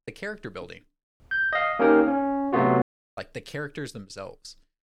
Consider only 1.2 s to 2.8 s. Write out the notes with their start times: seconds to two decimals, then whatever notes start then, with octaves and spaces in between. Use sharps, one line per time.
1.31 G6
1.53 D#5 F5
1.79 A#3 C#4 D#4 G4 A#4
2.08 C#4
2.53 C3 F#3 A3 B3 F4 F#4